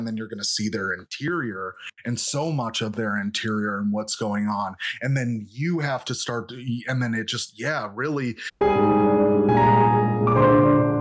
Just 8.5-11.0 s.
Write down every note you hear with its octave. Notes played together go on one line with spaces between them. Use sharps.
G3 G#4 G#5
G#2
G#2
D4
D4
G3
A#2 G#5
A#5
G#3 G#4 G#5
G#3
G#3
G#3
A#2
D6
D3 C5 C6
D3
D4
D3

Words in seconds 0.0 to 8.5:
And then you're going to see their interior and so much of their interior and what's going on. And then you have to start, to, and then it just, yeah, really